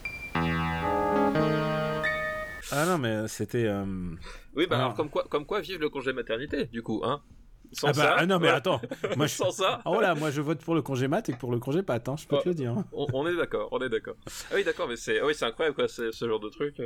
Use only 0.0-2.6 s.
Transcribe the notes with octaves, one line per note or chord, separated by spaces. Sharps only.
D7
E2
G#2 D4 G#4
G#3 C#4
D#3 A3 D#5
A6 A#6 C#7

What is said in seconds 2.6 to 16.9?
ah non, mais c'était. euh, Oui, bah Ah. alors, comme quoi, comme quoi vive le congé maternité, du coup, hein. Sans Ah bah, ça. ah non, mais attends. Moi, je... Sans ça, Oh là, moi je vote pour le congé mat et pour le congé pat, hein, je peux Oh. te le dire. on, on est d'accord, on est d'accord. Ah oui, d'accord, mais c'est, ah oui, c'est incroyable, quoi, ce genre de truc.